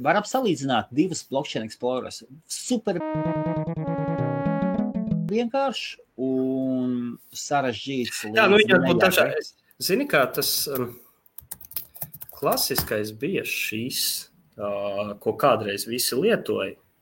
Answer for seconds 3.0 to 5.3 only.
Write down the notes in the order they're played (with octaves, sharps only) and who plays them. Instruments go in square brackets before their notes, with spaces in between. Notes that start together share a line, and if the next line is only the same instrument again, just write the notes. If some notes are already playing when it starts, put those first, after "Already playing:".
Already playing: [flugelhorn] D#4
[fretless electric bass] D#3
E3
D#3
E3
D#3
E3
[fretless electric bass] D#3 [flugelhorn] C#4
[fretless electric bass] E3
D#3
E3
B2 D#3
E3 G#3
F#3 A3
A3
G#3 B3
F#3 A3
F#3
E3 G#3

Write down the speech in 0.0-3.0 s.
Varam salīdzināt divus blockchain explorers. Super